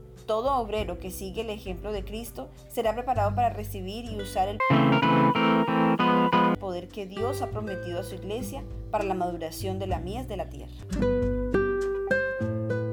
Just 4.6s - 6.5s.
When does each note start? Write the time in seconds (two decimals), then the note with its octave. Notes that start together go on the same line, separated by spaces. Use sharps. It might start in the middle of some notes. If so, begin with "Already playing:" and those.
Already playing: C5
4.70 C#3 E3 A3 C4
4.92 A#4
5.02 C#3 E3 A3 C4 B4
5.35 E3 A3 C4 A#4
5.68 E3 A3 C4
5.99 F3 G#3 B3 B4
6.33 F3 G#3 B3 B4